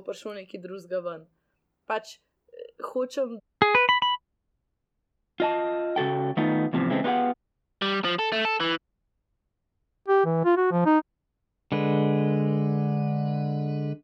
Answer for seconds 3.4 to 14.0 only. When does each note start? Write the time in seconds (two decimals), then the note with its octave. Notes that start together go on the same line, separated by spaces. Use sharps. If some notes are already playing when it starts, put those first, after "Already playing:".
3.62 G#4
3.75 B4
3.89 B5
4.02 B5
5.40 F4 D#5 A5
5.96 C#3 F#4 A4 G5
6.37 D#3 A3 B3 D#4 F4
6.73 E2 A2 C3 F3
6.90 C#3 E3 G#3 A3 C4
7.04 B3 D#4 F4 G4 G#4 F#5
7.82 G3
8.04 F3
8.19 A4
8.32 A3
8.45 A4
8.60 E3
10.08 G4
10.26 E3
10.45 F4
10.57 F#4
10.71 F3
10.86 D#4
11.72 D3 G#3 B4